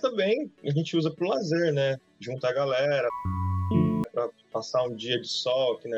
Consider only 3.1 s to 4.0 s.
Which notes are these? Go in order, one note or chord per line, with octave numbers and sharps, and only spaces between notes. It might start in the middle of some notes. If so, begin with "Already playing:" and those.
Already playing: B5 C#6
F#2
D3 F3 A3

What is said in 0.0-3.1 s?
também a gente usa para o lazer, né? Juntar a galera